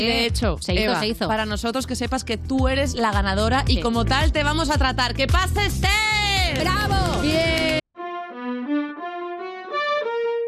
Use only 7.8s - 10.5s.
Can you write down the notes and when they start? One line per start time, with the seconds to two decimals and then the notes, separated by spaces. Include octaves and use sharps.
7.98 F4
8.34 B3
8.68 D4
9.00 F4
9.39 F#4
9.73 D5
10.05 A#4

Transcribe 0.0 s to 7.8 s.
Y de hecho, se hizo, Eva, se hizo. para nosotros que sepas que tú eres la ganadora y como tal te vamos a tratar. ¡Que pase Esther! ¡Bravo! ¡Bien!